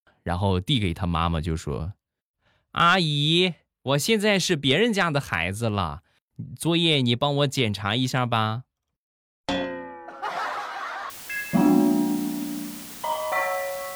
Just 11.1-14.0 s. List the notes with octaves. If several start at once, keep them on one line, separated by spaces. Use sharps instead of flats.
G#6 C7 E7
F3 G#3 A#3 B3 D4
D#5 A#5 B5
C#5 F#5 C#6 E6 B6